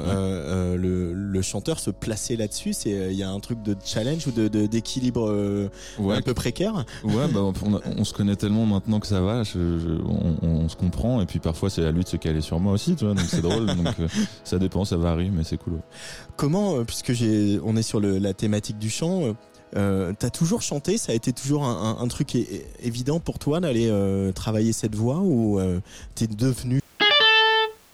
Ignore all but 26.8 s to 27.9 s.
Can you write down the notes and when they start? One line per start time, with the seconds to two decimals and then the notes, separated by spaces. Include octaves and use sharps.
27.01 G#4
27.11 D5
27.20 A4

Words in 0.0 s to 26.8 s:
euh, le, le chanteur se placer là-dessus, c'est euh, il y a un truc de challenge ou de de- d'équilibre euh, un peu précaire? Ouais, bah, on, a- on se connaît tellement maintenant que ça va, je- je- on, on se comprend, et puis parfois c'est à lui de se caler sur moi aussi, tu vois, donc c'est drôle, donc euh, ça dépend, ça varie, mais c'est cool. ouais. Comment, euh, puisque j'ai, on est sur le, la thématique du chant, euh, t'as toujours chanté Ça a été toujours un, truc évident pour toi d'aller euh, travailler cette voix ou euh, t'es devenu